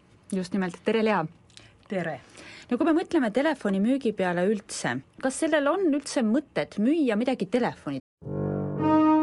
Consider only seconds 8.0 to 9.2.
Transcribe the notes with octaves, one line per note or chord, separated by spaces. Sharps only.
G1
D#4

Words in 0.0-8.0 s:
just nimelt, tere Lea! tere! no kui me mõtleme telefonimüügi peale üldse, kas sellel on üldse mõtet müüa midagi telefoni